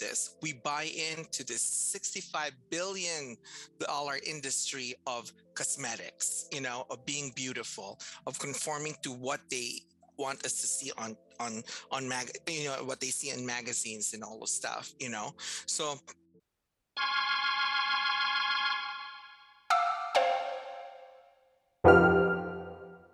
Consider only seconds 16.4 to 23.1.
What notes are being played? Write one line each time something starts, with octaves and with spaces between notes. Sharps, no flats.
G#5 C6 C#6 F6 G#6
F5 F#5 D6 E6
C5 C#5 F5 G5
F2 F3 B3 D#4 G4 F6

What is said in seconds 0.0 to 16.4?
this. We buy into this 65 billion dollar industry of cosmetics, you know, of being beautiful, of conforming to what they want us to see on on on mag you know what they see in magazines and all the stuff, you know. So